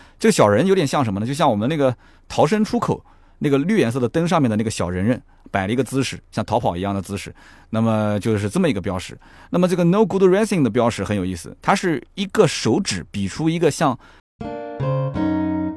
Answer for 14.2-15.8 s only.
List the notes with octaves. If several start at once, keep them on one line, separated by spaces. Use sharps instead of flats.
A#3 D4
C#3 C5
F#2 C#4 D#4